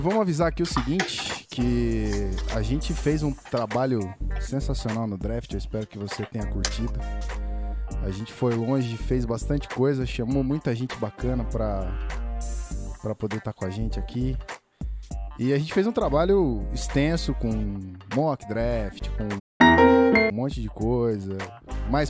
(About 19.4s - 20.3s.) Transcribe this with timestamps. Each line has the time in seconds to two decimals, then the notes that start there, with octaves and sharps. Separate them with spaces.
19.60 E2 E4 A#5 A#6
19.77 C4 A#4
20.12 A3 C7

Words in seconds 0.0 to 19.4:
Vamos avisar aqui o seguinte, que a gente fez um trabalho sensacional no draft, eu espero que você tenha curtido. A gente foi longe, fez bastante coisa, chamou muita gente bacana para para poder estar tá com a gente aqui. E a gente fez um trabalho extenso com mock draft, com um